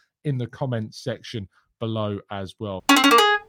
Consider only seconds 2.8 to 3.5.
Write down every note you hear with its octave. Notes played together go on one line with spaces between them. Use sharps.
C#4
C4
C#4
A#3
G#4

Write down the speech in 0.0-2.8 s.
in the comments section below as well.